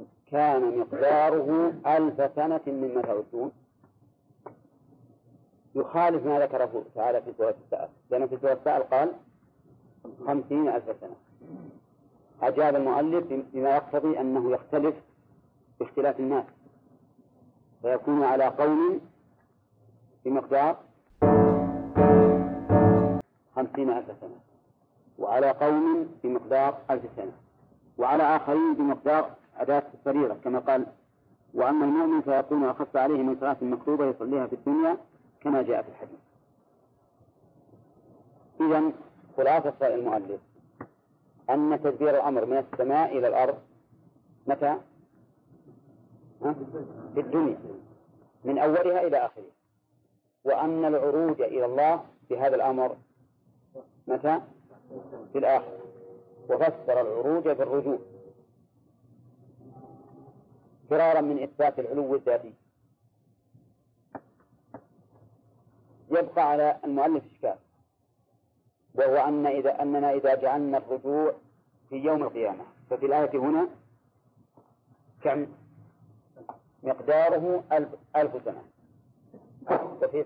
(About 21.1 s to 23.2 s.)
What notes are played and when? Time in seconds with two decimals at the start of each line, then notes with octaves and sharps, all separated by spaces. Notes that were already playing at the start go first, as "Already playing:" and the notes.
21.22 A1 A2 F#3 A3 D4
21.96 A1 A2 F#3 A3 D4
22.69 A1 A2 F#3 D4